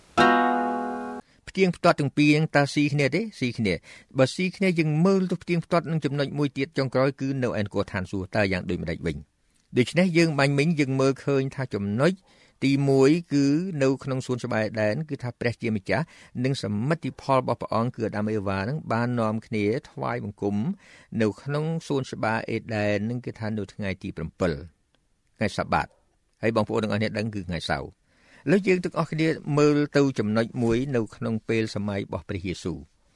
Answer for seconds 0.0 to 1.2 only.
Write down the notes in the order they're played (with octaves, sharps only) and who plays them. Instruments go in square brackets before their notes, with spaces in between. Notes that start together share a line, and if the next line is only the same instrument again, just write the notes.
[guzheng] G#3 F#4 [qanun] B3 A#5 [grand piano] F4 [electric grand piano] E6 F6 G6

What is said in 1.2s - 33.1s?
ផ្ទៀងផ្ទាត់ទាំងពីរហ្នឹងតើស៊ីគ្នាទេស៊ីគ្នាបើស៊ីគ្នាយើងមើលទៅផ្ទៀងផ្ទាត់នឹងចំណុចមួយទៀតចុងក្រោយគឺនៅឯនគរឋានសួគ៌តើយ៉ាងដូចម្ដេចវិញដូច្នេះយើងបាញ់មិញយើងមើលឃើញថាចំណុច ទី1គឺ នៅក្នុងសួនច្បារដែនគឺថាព្រះជាម្ចាស់និងសមិទ្ធផលរបស់ព្រះអង្គគឺអាដាមអេវ៉ានឹងបាននាំគ្នាថ្វាយបង្គំ នៅក្នុងសួនច្បារអេដែននឹងគឺថានៅថ្ងៃទី7ថ្ងៃសបាត ហើយបងប្អូនទាំងអស់គ្នាដឹងគឺថ្ងៃសៅរ៍លើយើងទាំងអស់គ្នាមើលទៅចំណុចមួយនៅក្នុងពេលសម័យរបស់ព្រះយេស៊ូវ